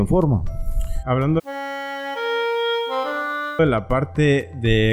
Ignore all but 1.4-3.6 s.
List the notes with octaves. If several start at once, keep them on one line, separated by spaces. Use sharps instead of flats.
C#4
A#4
C4
D4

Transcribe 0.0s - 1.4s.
en forma. Hablando